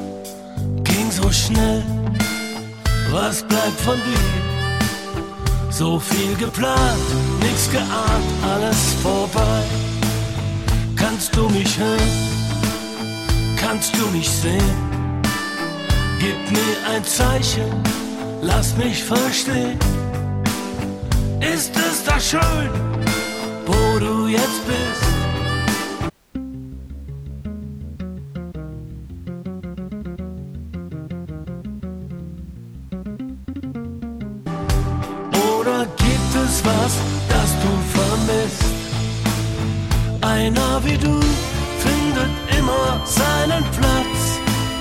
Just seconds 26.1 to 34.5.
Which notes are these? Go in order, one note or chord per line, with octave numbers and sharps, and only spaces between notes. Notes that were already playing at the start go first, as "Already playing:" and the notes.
C2 C4
C3
C2
C#2
C#3
C#2
D#2 G#3
C#3
D#2
D#2 F#3
C#3
D#2 F3
C2 D#3
A#2
C2
F2
C3 F3
F2 F#3
C#2 F3
C#3 F#3
G#3
C#2 F3
D#2 F#3
C#3
D#2
F2 F3
C3 D#3
F2 F3
C#2 D#3
C3 F3
C#2 G#3
D#2 F#3
C#3
F3
D#2
C2
A#2
C2
C2 F#3
C3 G#3
C4
C2
F2 C4
C#4
C#3 C4
A#3
F2
C#2 A#3
C3 G#3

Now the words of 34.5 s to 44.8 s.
Oder gibt es was, das du vermisst? Einer wie du findet immer seinen Platz.